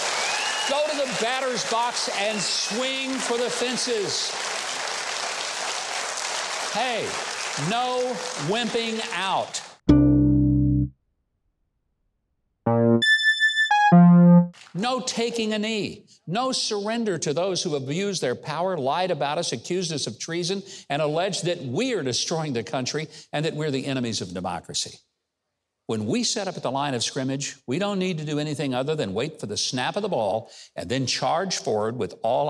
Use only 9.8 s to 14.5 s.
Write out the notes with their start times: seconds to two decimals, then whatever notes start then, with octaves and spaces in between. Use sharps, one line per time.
9.89 C2 D4
12.66 A#2
13.02 A6
13.71 G#5
13.92 F3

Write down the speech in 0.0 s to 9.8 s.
go to the batter's box, and swing for the fences. Hey, no wimping out.